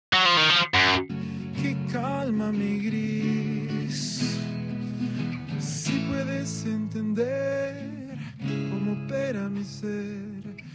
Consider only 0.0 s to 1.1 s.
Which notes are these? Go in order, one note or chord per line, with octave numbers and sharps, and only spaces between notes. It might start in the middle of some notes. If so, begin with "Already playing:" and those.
F#3
F3
D#3
F3
F#2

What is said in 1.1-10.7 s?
que calma mi gris. Puedes entender cómo opera mi ser,